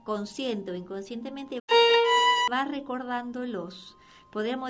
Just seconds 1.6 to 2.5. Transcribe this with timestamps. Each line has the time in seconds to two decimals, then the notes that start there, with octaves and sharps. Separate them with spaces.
1.70 A#4 A#5
2.06 B5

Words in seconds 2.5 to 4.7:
va recordándolos podríamos